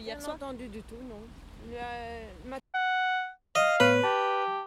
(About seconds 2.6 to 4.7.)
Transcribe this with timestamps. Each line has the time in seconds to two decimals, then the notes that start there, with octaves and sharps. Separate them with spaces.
2.74 F#5
3.55 D#5 F5
3.80 A2 B3 B4 C#5
4.04 G4 A5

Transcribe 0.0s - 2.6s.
rien soir? entendu du tout, non. ma